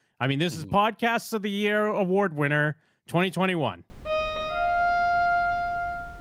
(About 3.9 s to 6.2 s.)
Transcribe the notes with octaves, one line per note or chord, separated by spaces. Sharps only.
D#5
F5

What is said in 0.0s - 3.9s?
I mean, this is Mhm. Podcasts of the Year award winner 2021.